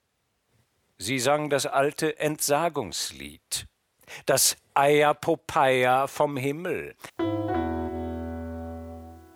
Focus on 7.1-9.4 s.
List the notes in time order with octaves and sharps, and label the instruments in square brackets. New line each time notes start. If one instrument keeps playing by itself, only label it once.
[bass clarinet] G#2 [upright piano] E4
[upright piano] F#4
[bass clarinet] E2 [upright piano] E4
[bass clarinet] E2